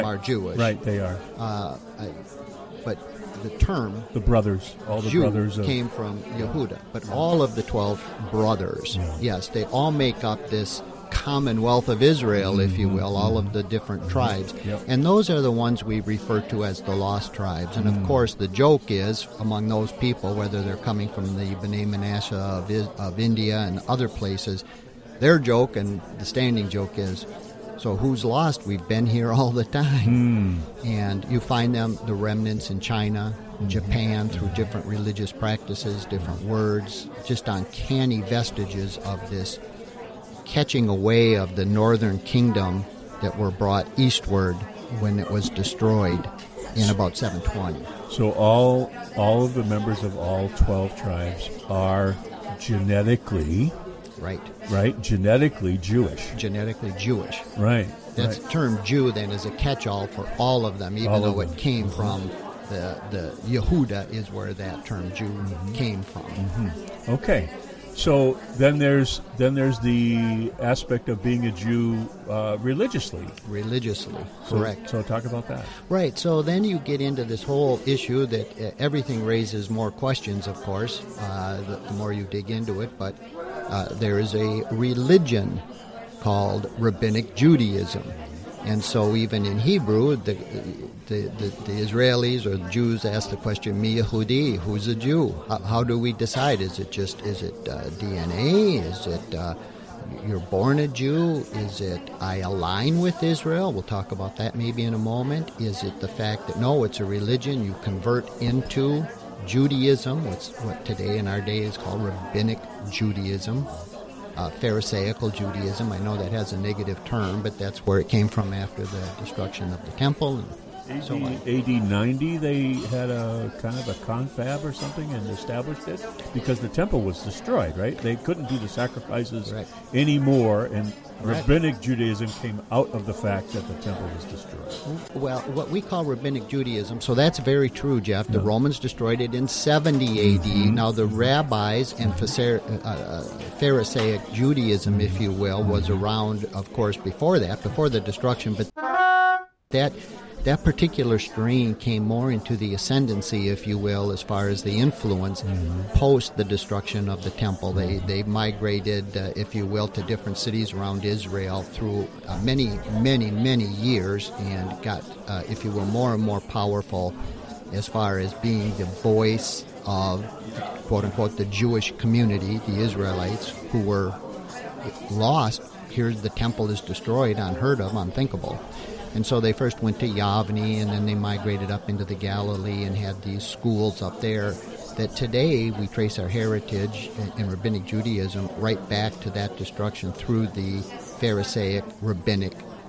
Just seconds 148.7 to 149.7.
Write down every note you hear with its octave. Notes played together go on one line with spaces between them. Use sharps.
D#4
C4
F4
F#4